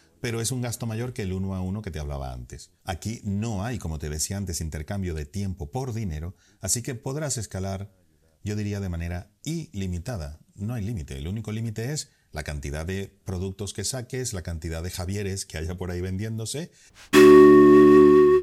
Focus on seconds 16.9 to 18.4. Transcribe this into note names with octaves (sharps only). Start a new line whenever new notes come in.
D2 F#4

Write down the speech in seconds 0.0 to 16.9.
pero es un gasto mayor que el uno a uno que te hablaba antes. Aquí no hay, como te decía antes, intercambio de tiempo por dinero, así que podrás escalar, yo diría, de manera ilimitada. No hay límite, el único límite es la cantidad de productos que saques, la cantidad de Javieres que haya por ahí vendiéndose